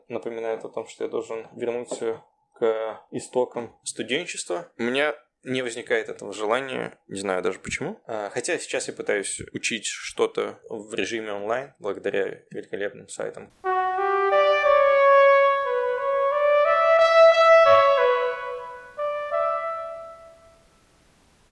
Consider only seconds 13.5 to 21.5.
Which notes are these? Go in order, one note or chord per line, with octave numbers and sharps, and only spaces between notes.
F#4
G4
D5
C#5
B4
C#5
D5
E5
E5
E5
C#5
B4
D5
E5